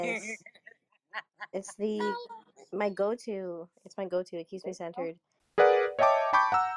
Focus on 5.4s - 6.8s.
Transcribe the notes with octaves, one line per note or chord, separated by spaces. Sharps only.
G#4 A#4 B4 D5 F#5
C#5 D#5 E5 G5 A5 D6
G5 A5 B5 C#6 D6 G6
F#5 A#5 E6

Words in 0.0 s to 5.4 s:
it. hey. Yes, it's the I love it. my go-to. It's my go-to. It keeps me centered.